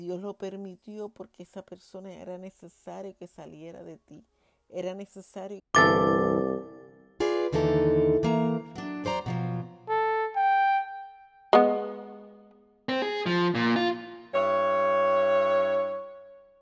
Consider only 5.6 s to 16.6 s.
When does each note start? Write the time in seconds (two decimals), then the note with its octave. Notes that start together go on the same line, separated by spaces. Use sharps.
5.75 G1 C2 E3 A4 D6 A6
7.20 F4 G#4 B4 D5
7.53 D#2 D3 E3 D#4 A4
8.23 E3 A#3 A#5
8.75 F#3 D4
9.04 E2 F#3 C5 D5 A#5
9.26 B2 F3 F#3
9.89 A4
10.36 G5
11.53 G#3 B3
12.89 C4
13.02 G#4
13.26 F3
13.55 A#2
13.76 F4
14.34 G2 E4 C#5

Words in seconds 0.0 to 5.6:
Dios lo permitió porque esa persona era necesario que saliera de ti. Era necesario